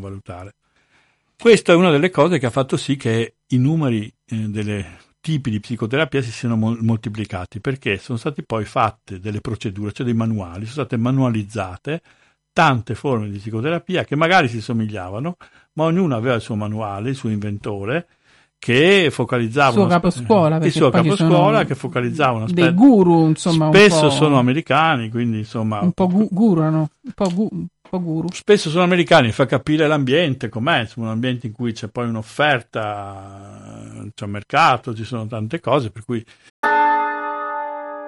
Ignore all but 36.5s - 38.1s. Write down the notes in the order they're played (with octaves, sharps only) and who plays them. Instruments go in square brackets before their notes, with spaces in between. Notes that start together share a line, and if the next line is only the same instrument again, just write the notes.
[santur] D4 G#4 A5 A#5